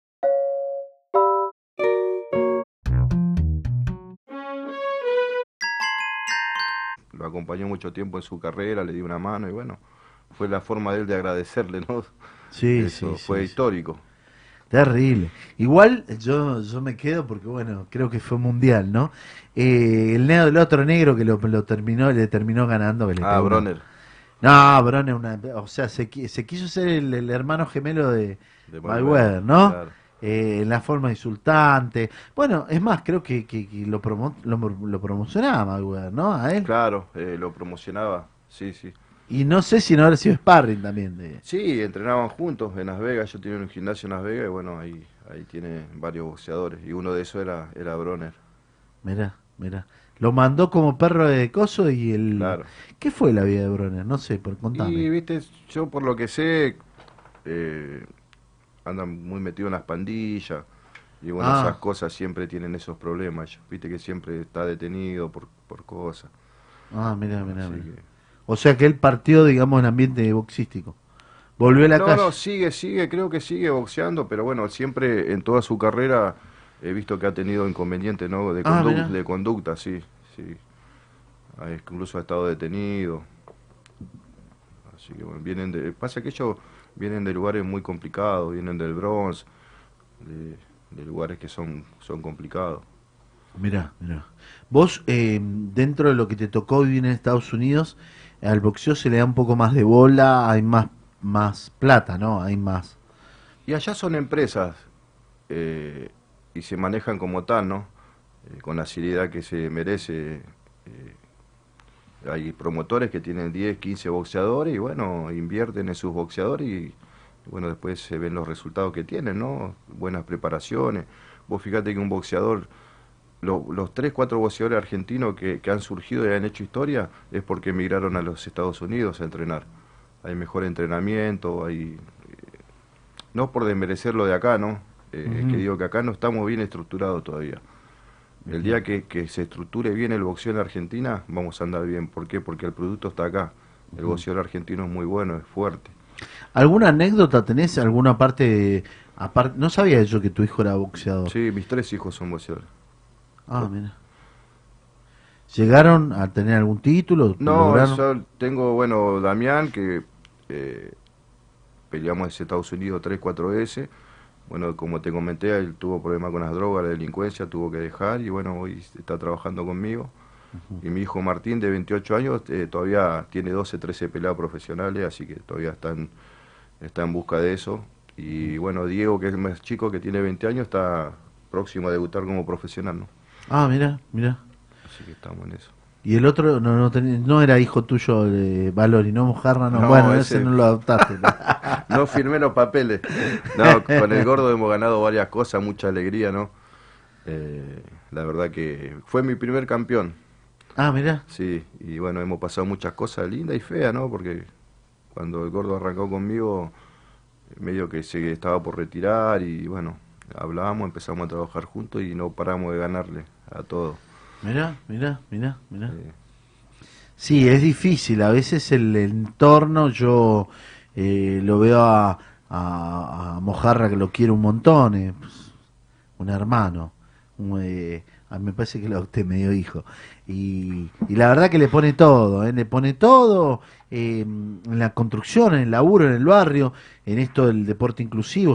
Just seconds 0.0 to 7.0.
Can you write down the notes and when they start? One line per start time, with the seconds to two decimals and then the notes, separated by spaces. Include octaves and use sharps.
0.23 C#5 F5
1.14 G4 D5 F5 B5 E6
1.79 F#4 A#4 D5
2.33 A#3 F#4 C#5
2.86 B1
3.11 F3
3.37 D#2
3.65 B2
3.87 F#3
4.31 C#4
4.71 C#5
5.06 B4
5.61 A#5 G#6 B6
5.80 A5 C6 G#6 C7 F#7
5.99 G#6 D#7
6.27 A#5 G6 A6 A#6 C7 F7
6.56 C6 G6
6.68 G6